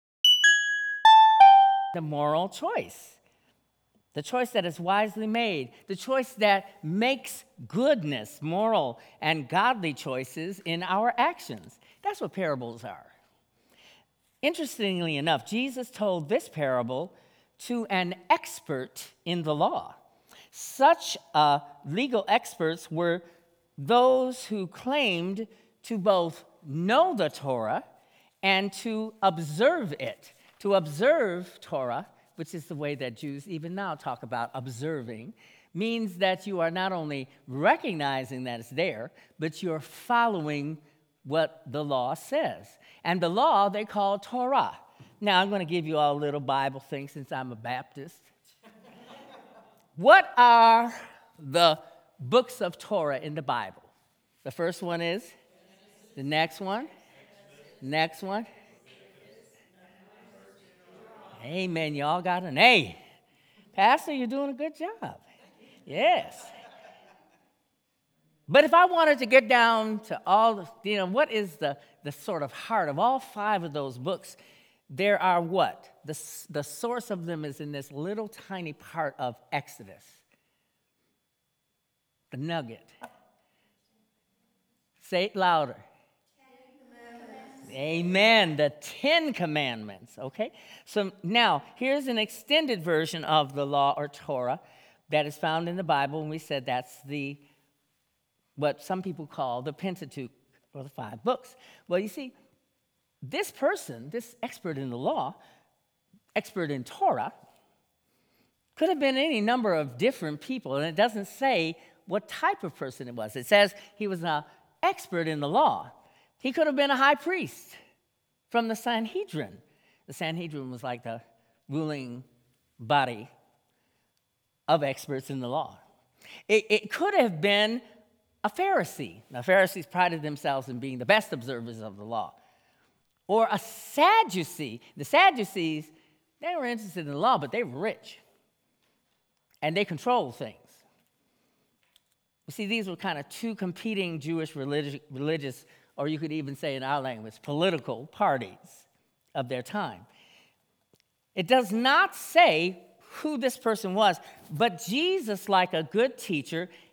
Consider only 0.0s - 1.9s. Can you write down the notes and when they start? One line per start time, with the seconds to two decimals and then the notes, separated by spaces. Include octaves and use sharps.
0.24 F#7
0.44 G#6
1.05 A5
1.40 G5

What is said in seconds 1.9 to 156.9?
the moral choice. The choice that is wisely made, the choice that makes goodness, moral, and godly choices in our actions. That's what parables are. Interestingly enough, Jesus told this parable to an expert in the law. Such uh, legal experts were those who claimed to both know the Torah and to observe it. To observe Torah, which is the way that Jews even now talk about observing, means that you are not only recognizing that it's there, but you're following what the law says. And the law they call Torah. Now, I'm going to give you all a little Bible thing since I'm a Baptist. what are the books of Torah in the Bible? The first one is, the next one, Next one. Amen. Y'all got an A. Pastor, you're doing a good job. Yes. But if I wanted to get down to all, the, you know, what is the, the sort of heart of all five of those books? There are what? The, the source of them is in this little tiny part of Exodus. The nugget. Say it louder. Amen. The Ten Commandments. Okay? So now, here's an extended version of the law or Torah that is found in the Bible, and we said that's the what some people call the Pentateuch or the five books. Well, you see, this person, this expert in the law, expert in Torah, could have been any number of different people, and it doesn't say what type of person it was. It says he was an expert in the law. He could have been a high priest from the Sanhedrin. The Sanhedrin was like the ruling body of experts in the law. It, it could have been a Pharisee. Now, Pharisees prided themselves in being the best observers of the law. Or a Sadducee. The Sadducees, they were interested in the law, but they were rich. And they controlled things. You see, these were kind of two competing Jewish religi- religious, or you could even say in our language, political parties of their time. It does not say who this person was, but Jesus, like a good teacher,